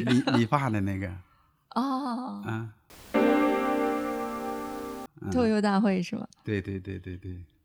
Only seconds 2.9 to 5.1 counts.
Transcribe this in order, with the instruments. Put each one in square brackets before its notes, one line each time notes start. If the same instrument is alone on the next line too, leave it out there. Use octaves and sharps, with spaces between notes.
[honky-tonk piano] A#3 C4 D4 G4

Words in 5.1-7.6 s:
嗯。豆油大会是吗？对对对对对，